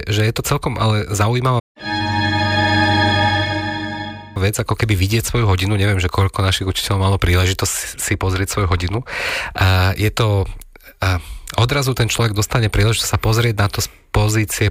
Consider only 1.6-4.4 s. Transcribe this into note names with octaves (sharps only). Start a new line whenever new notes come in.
G1 A2 D#4 G#5 G#6 A6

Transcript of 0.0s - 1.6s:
že je to celkom ale zaujímavá